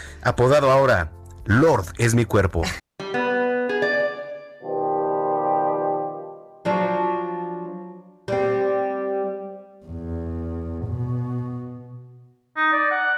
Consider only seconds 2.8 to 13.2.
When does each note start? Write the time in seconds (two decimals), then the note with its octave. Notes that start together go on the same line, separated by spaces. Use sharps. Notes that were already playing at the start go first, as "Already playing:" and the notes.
3.00 G3
3.14 B3
3.69 G#4
3.82 D5
4.63 B2 D#3 F3 G3 G4
6.65 F3 F#3 D4
8.28 G3 C4
9.86 E2
10.87 B2
12.57 D#4
12.72 D5
12.91 F#5